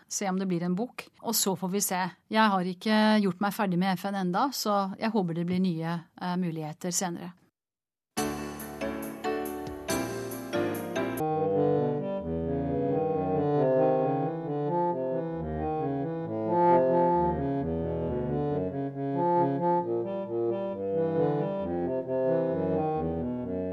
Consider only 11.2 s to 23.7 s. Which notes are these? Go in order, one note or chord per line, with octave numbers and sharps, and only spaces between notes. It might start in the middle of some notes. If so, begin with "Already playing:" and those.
Already playing: D#3
G2
D3
B2
G3
E2
C#3
G2
D#3
F#2
D3
C3
D#3
C#3
E3
D3
F3
C3
E3
D#2
D#3
C#3
E3
A2
F3
C3
F3
D#2
C#3
E2
B2
D2
D3
F#2
C#3
C#3
F3
C#3
F3
A#2
G3
A#2
G3
G2
E3
D3
G3
F2
C3
C3
E3
F#2
D#3
E2
B2
F#2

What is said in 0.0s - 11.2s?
Se om det blir en bok. Og så får vi se. Jeg har ikke gjort meg ferdig med FN enda, så jeg håper det blir nye muligheter senere.